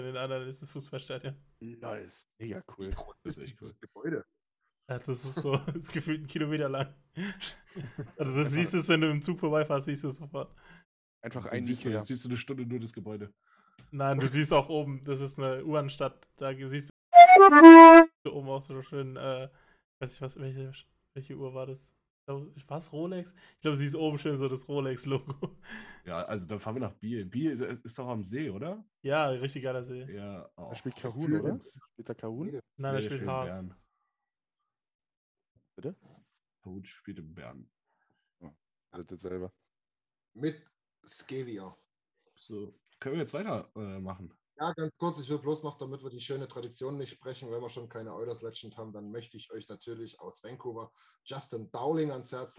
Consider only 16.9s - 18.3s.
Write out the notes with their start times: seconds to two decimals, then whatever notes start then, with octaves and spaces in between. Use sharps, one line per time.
17.14 F5
17.26 F#5
17.38 G4
17.50 D4
17.61 E4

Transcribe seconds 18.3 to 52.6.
du oben auch so schön, äh, weiß ich was, welche, welche Uhr war das? Was, Rolex? Ich glaube, du siehst oben schön so das Rolex-Logo. Ja, also dann fahren wir nach Biel. Biel ist doch am See, oder? Ja, richtig geiler See. Ja. Da auch. spielt Kahun, oder? Übrigens. Spielt da Kahun? Nein, Nee, er spielt in Haas. Bern. Bitte? Kahun spielt in Bern. Also das selber. Mit Skevia. So, können wir jetzt weitermachen? Äh, machen? Ja, ganz kurz, ich will bloß noch, damit wir die schöne Tradition nicht sprechen, wenn wir schon keine Oilers Legend haben, dann möchte ich euch natürlich aus Vancouver Justin Dowling ans Herz